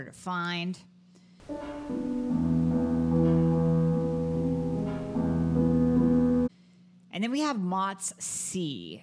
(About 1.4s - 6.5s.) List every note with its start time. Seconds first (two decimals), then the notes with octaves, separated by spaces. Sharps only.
1.49 D4
1.89 B3
2.30 E2
2.71 E2
3.11 E3
3.52 E3
3.92 E2
4.34 C3
4.74 G#3
5.15 E2
5.55 B3
5.97 B3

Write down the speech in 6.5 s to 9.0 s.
And then we have MOTS-c.